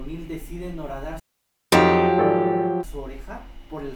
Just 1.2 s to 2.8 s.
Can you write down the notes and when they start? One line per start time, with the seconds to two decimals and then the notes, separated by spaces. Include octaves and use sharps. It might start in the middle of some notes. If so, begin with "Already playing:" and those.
1.72 F2 F3 F#3 D#4 G4
2.18 G#1 A4 D5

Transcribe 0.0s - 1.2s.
mil deciden horadar